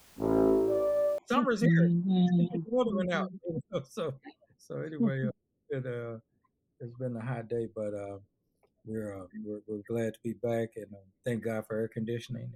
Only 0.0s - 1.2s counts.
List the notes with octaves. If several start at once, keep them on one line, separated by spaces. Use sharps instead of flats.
A1
D5